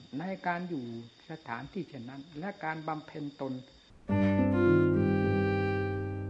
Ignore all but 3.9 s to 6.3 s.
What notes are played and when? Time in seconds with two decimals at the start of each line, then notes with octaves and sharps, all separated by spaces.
4.09 G2 D4
4.39 C4
4.52 F4
4.66 D#3
4.95 G2 G4
5.24 G2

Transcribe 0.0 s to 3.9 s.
ในการอยู่สถานที่เช่นนั้น และการบำเพ็ญตน